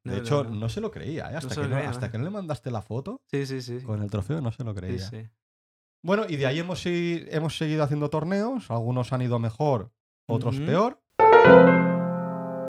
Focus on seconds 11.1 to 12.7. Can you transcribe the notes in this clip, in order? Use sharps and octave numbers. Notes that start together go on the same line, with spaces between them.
A4
A#4
C3 F3 G#3 C4 B4
C5